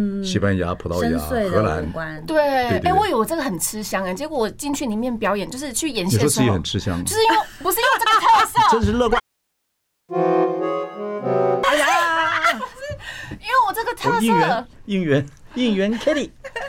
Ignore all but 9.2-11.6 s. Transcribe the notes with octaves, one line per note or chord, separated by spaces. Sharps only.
E3 F3 F4 F#4
G#4 C#5
G#3
C3 F#3 B3 C4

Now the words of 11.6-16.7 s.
哎呀，不是因为我这个特 色， 应援应援应援 Kitty，